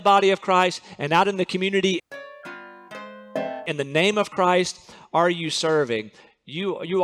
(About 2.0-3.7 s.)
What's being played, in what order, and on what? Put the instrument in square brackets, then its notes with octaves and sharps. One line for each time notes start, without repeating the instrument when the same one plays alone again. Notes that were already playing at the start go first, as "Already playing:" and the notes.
[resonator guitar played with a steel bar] C#5 D5
G3 B3 F4
G#3 C5
[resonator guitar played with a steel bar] A3 B3 C4 [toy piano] D#5